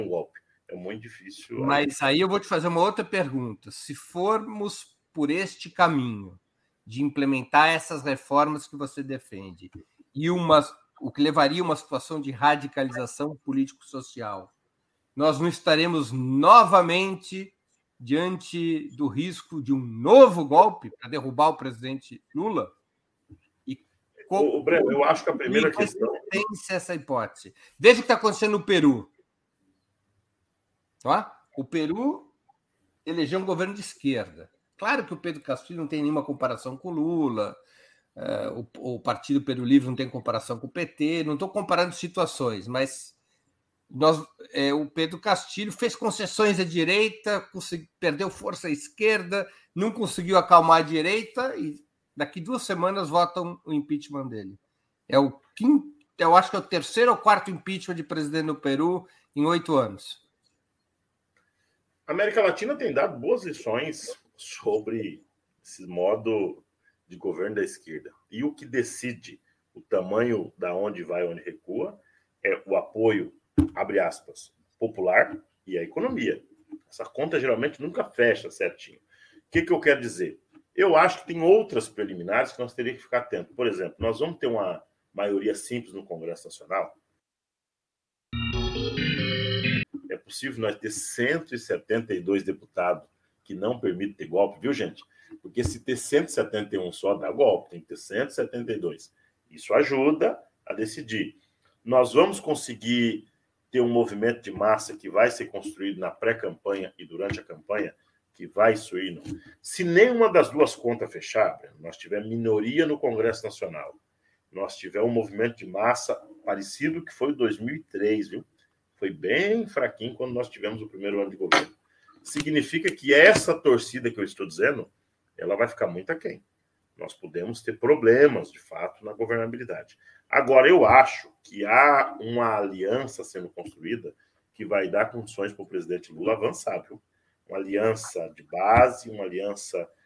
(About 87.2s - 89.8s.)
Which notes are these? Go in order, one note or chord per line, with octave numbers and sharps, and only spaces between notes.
E2 A#2 A#3
F#1 B1 A2 F#4 G#5
C4 G#4 A#4
D3 D#3 F3 B3 D4
A2 F#3 G4 C5
C3 D#3 E3 G#3 A3 B3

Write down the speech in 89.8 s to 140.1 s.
É possível nós ter 172 deputados que não permitem ter golpe, viu, gente? Porque se ter 171 só dá golpe, tem que ter 172. Isso ajuda a decidir. Nós vamos conseguir ter um movimento de massa que vai ser construído na pré-campanha e durante a campanha, que vai suir. Se nenhuma das duas contas fechar, nós tiver minoria no Congresso Nacional, nós tiver um movimento de massa parecido que foi 2003, viu? Foi bem fraquinho quando nós tivemos o primeiro ano de governo. Significa que essa torcida que eu estou dizendo, ela vai ficar muito aquém. Nós podemos ter problemas, de fato, na governabilidade. Agora, eu acho que há uma aliança sendo construída que vai dar condições para o presidente Lula avançar, viu? Uma aliança de base, uma aliança